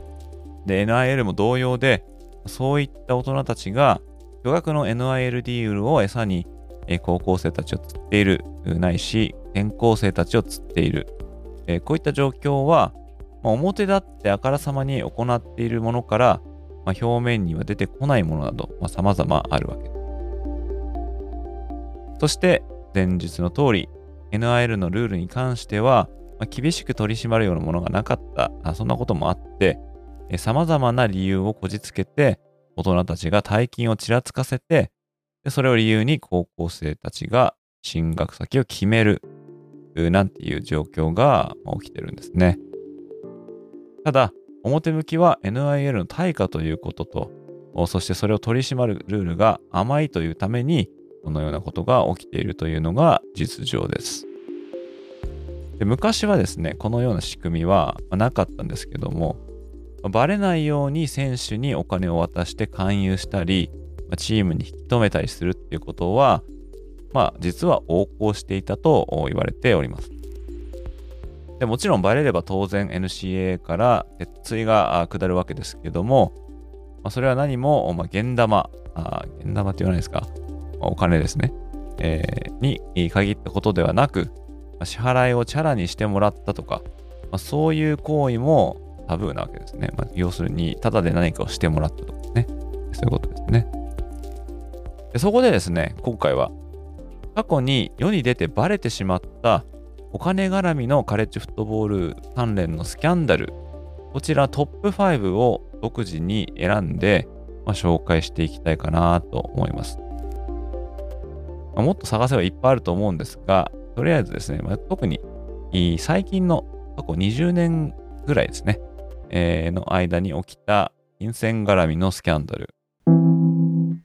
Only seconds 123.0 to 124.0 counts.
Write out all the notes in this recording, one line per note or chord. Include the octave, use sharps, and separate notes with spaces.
E3 C4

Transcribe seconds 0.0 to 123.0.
で、NIL も同様で、そういった大人たちが 巨額の NIL ディールを餌に 高校生たちを釣っている、ないし、転校生たちを釣っている。こういった状況は、表立ってあからさまに行っているものから、まあ、表面には出てこないものなど、まあ、様々あるわけです。そして、前述の通り、NIL のルールに関しては、まあ、厳しく取り締まるようなものがなかったあ、そんなこともあって、様々な理由をこじつけて、大人たちが大金をちらつかせて、でそれを理由に高校生たちが進学先を決める、なんていう状況が起きてるんですね。ただ、表向きは NIL の対価ということと、そしてそれを取り締まるルールが甘いというために、このようなことが起きているというのが実情です。で昔はですね、このような仕組みはなかったんですけども、バレないように選手にお金を渡して勧誘したり、チームに引き止めたりするっていうことは、まあ実は横行していたと言われております。でもちろんバレれば当然 NCA から鉄槌が下るわけですけども、ま、それは何も、まあ、現玉、あ現玉って言わないですか。お金ですね、えー、に限ったことではなく、支払いをチャラにしてもらったとか、まあ、そういう行為もタブーなわけですね。まあ、要するに、ただで何かをしてもらったとかね。そういうことですね。でそこでですね、今回は、過去に世に出てバレてしまったお金絡みのカレッジフットボール関連のスキャンダル、こちらトップ5を独自に選んで、まあ、紹介していきたいかなと思います。まあ、もっと探せばいっぱいあると思うんですが、とりあえずですね、まあ、特に最近の 過去20年ぐらいですね、えー、の間に起きた金銭絡みのスキャンダル、こ